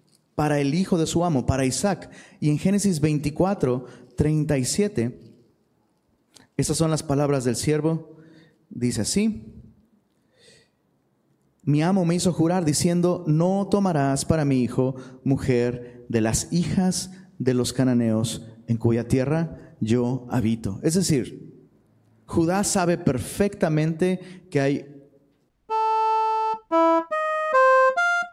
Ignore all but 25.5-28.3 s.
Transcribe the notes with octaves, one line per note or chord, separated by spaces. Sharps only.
A4
E4
D#5
C5
F5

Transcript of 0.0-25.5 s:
para el hijo de su amo, para Isaac. Y en Génesis 24, 37, estas son las palabras del siervo. Dice así, mi amo me hizo jurar diciendo, no tomarás para mi hijo mujer de las hijas de los cananeos en cuya tierra yo habito. Es decir, Judá sabe perfectamente que hay